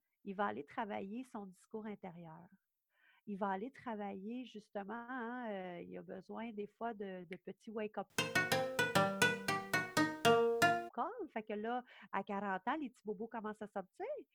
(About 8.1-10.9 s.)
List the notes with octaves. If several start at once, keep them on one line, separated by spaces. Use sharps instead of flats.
C5
F#4
C4
B4
G3
B4
G4
F#4
D#4
A#3
F4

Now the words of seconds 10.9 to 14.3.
calls. Fait que là, à 40 ans, les petits bobos commencent à sortir.